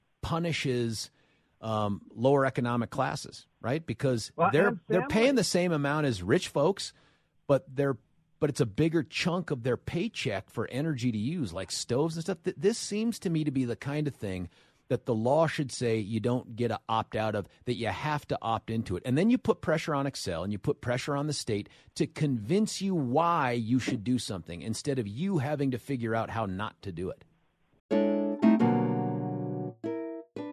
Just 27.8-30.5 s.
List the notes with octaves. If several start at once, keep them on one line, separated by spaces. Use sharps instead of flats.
G#3 D4 E4 A4 C#5
G3 A3 C4 D#4 E4
B2 D3 F#3 G3 A#3 C4
E4 A#4
D4 B4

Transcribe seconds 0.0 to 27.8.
punishes um, lower economic classes, right? Because Well, they're they're paying the same amount as rich folks, but they're but it's a bigger chunk of their paycheck for energy to use, like stoves and stuff. This seems to me to be the kind of thing that the law should say you don't get to opt out of, that you have to opt into it. And then you put pressure on Xcel and you put pressure on the state to convince you why you should do something instead of you having to figure out how not to do it.